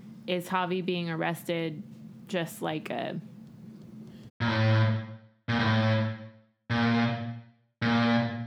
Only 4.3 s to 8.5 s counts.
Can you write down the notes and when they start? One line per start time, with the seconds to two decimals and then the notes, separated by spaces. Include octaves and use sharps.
4.41 A#2
4.48 A2
5.49 A#2
5.59 A2
6.70 A#2
7.82 A#2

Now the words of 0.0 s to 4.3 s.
is Javi being arrested just like a